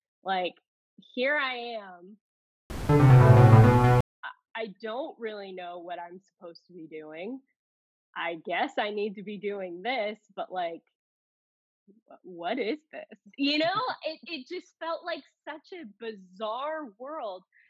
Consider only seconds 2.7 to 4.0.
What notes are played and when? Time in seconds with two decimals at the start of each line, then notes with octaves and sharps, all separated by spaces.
2.89 D3
2.99 C3
3.10 B2
3.21 A2
3.37 B2
3.52 A2
3.64 B2
3.84 B2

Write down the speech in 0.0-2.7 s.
Like, here I am.